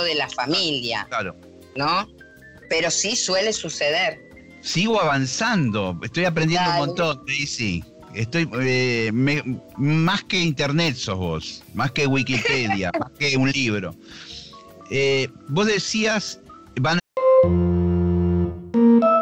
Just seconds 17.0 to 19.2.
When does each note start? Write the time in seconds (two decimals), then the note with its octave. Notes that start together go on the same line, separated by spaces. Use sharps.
17.17 C5
17.43 F2
18.74 A#3
19.02 E5